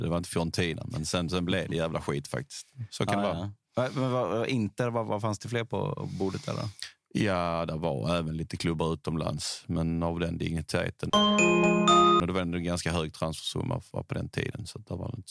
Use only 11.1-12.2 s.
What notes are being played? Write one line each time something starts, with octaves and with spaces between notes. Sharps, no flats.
G#3 C6
F3 D#7
G#3 D#7
F4 D#6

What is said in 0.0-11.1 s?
Det var inte Fiorentina, men sen, sen blev det jävla skit faktiskt. Så kan det vara. ja. Men vad, Inter, vad, vad fanns det fler på bordet där då? Ja, det var även lite klubbar utomlands, men av den digniteten.